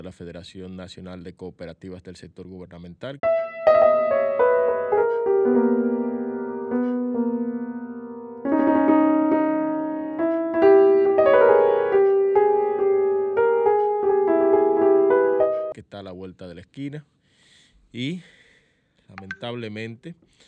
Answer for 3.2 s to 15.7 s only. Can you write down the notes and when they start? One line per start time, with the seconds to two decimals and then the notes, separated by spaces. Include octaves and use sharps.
3.23 E5
3.67 D#5
3.74 E5
3.82 D#5
4.11 C#5
4.39 B4
4.68 B4
4.92 G#4
4.97 A#4
5.26 G4
5.45 B3
5.55 A#3
6.71 B3
7.14 A#3
8.45 C#4
8.52 D#4
8.59 C#4
8.67 D#4
8.75 C#4
8.88 D#4
9.32 D#4
10.19 E4
10.54 E4
10.62 G4
11.05 G4
11.18 D#5
11.26 C#5
11.33 B4
11.41 A#4
11.49 G#4
11.92 G4
12.35 G#4
12.79 G4
13.37 A#4
13.66 G#4
14.03 G4
14.09 G#4
14.27 E4
14.40 G4
14.53 G#4
14.77 E4
14.81 G4
15.10 B4
15.40 D#5